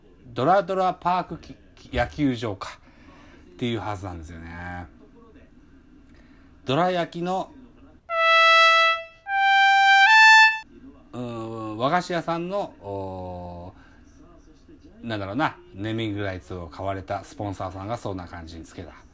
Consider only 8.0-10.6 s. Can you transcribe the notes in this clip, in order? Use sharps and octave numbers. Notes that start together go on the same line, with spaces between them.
E5
G5
A5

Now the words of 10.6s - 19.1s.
うん、和菓子屋さんの、なんだろうな、ネーミングライツを買われたスポンサーさんがそんな感じにつけた。